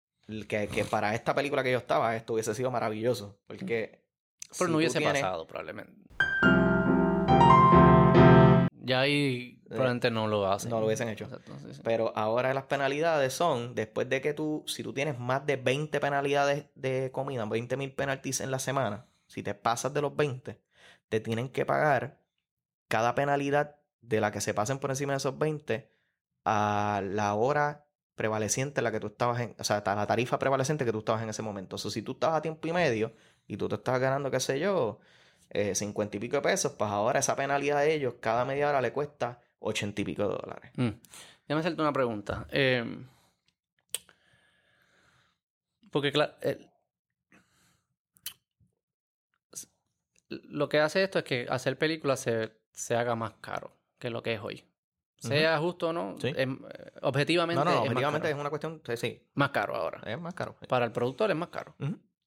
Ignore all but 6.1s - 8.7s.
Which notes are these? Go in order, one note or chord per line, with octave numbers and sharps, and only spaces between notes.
G6
C2 C3 F3 F6
C2 C3 F3
D2 C3 F3 G5
A#5
C6
D2 C3 F3
D2 C3 F3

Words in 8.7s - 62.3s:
Ya ahí probablemente no lo hacen. no lo hubiesen hecho. Exacto, sí, sí. Pero ahora las penalidades son, después de que tú, si tú tienes más de 20 penalidades de comida, 20 mil penalties en la semana, si te pasas de los 20, te tienen que pagar cada penalidad de la que se pasen por encima de esos 20 a la hora prevaleciente en la que tú estabas en, o sea, a la tarifa prevaleciente que tú estabas en ese momento. O sea, si tú estabas a tiempo y medio y tú te estabas ganando, qué sé yo, eh, 50 y pico de pesos, pues ahora esa penalidad a ellos cada media hora le cuesta 80 y pico de dólares. Mm. Déjame hacerte una pregunta. Eh, porque, claro, lo que hace esto es que hacer películas se, se haga más caro que lo que es hoy. Sea justo o no, Sí. es- eh, objetivamente, No, no, es, objetivamente es una cuestión, sí, más caro ahora. es más caro. sí. Para el productor es más caro.